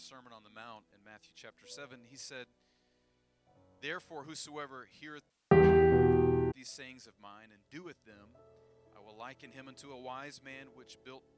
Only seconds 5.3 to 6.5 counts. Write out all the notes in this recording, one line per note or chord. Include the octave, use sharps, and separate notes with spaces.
E2 G4
B2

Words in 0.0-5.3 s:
Sermon on the Mount in Matthew chapter 7, he said, Therefore, whosoever heareth